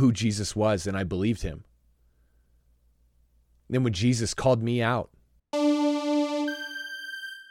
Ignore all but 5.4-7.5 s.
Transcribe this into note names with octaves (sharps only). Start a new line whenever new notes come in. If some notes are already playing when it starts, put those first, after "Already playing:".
D4
G6